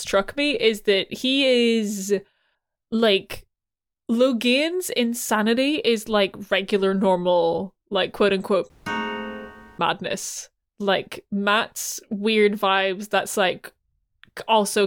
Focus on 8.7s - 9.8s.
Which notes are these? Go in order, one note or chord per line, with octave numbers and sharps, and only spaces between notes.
G#3 A3 C4 D#4 F#4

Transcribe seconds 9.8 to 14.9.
madness. Like Mat's weird vibes. That's like also